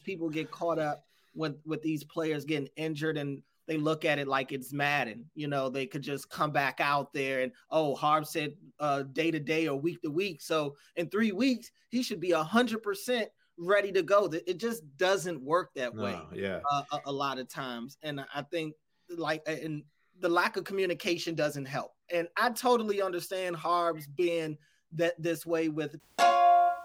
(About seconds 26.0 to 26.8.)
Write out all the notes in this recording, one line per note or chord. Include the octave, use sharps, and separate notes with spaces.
F4 F#4 C#5 F5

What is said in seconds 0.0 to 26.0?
people get caught up with with these players getting injured and they look at it like it's Madden. You know, they could just come back out there and oh, Harb said uh, day to day or week to week. So in three weeks, he should be a hundred percent ready to go. It just doesn't work that no, way. Yeah, uh, a, a, lot of times, and I think like and the lack of communication doesn't help. And I totally understand Harb's being that this way with